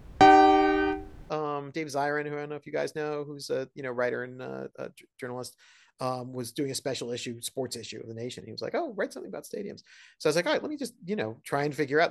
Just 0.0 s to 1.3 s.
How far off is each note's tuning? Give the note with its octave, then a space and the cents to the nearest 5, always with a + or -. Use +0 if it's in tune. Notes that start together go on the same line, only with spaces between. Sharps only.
D#4 -25 G4 +0 G5 -45